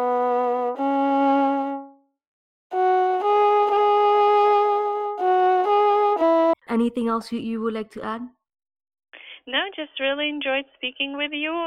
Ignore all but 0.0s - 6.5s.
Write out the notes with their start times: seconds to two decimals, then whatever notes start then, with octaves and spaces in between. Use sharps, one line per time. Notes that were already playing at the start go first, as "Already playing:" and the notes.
Already playing: B3
0.78 C#4
2.74 F#4
3.23 G#4
3.72 G#4
5.20 F#4
5.69 G#4
6.18 E4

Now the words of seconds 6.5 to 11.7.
Anything else you, you would like to add? No, just really enjoyed speaking with you,